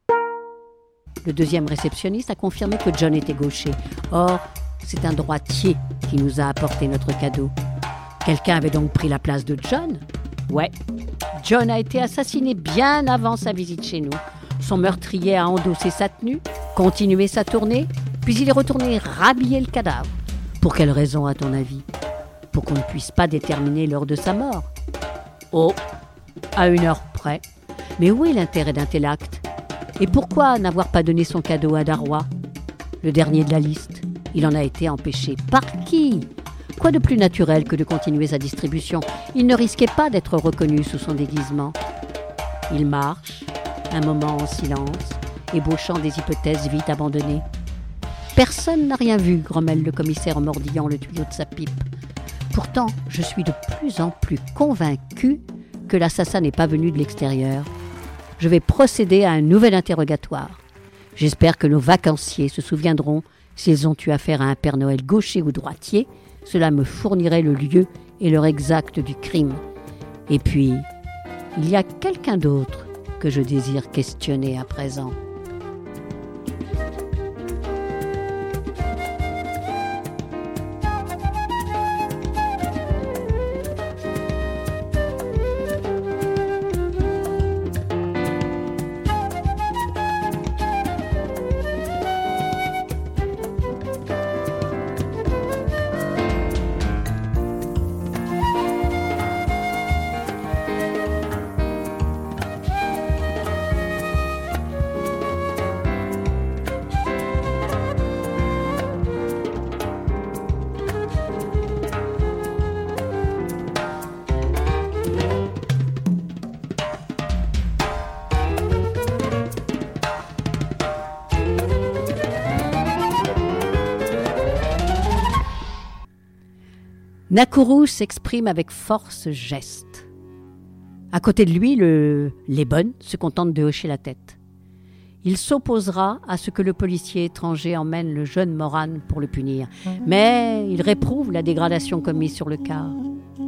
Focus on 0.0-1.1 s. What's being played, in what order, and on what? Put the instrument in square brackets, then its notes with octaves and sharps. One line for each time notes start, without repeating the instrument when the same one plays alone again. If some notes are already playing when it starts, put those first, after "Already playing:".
[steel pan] A#4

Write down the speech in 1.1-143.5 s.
le deuxième réceptionniste, a confirmé que John était gaucher. Or, c'est un droitier qui nous a apporté notre cadeau. Quelqu'un avait donc pris la place de John? Ouais. John a été assassiné bien avant sa visite chez nous. Son meurtrier a endossé sa tenue, continué sa tournée, puis il est retourné rhabiller le cadavre. Pour quelle raison, à ton avis? Pour qu'on ne puisse pas déterminer l'heure de sa mort. Oh, à une heure près. Mais où est l'intérêt d'un tel acte? Et pourquoi n'avoir pas donné son cadeau à Darrois Le dernier de la liste. Il en a été empêché. Par qui? Quoi de plus naturel que de continuer sa distribution? Il ne risquait pas d'être reconnu sous son déguisement. Il marche, un moment en silence, ébauchant des hypothèses vite abandonnées. Personne n'a rien vu, grommelle le commissaire en mordillant le tuyau de sa pipe. Pourtant, je suis de plus en plus convaincu que l'assassin n'est pas venu de l'extérieur je vais procéder à un nouvel interrogatoire. J'espère que nos vacanciers se souviendront s'ils ont eu affaire à un Père Noël gaucher ou droitier. Cela me fournirait le lieu et l'heure exacte du crime. Et puis, il y a quelqu'un d'autre que je désire questionner à présent. Nakuru s'exprime avec force geste. À côté de lui, le Lebon se contente de hocher la tête. Il s'opposera à ce que le policier étranger emmène le jeune Moran pour le punir, mais il réprouve la dégradation commise sur le car.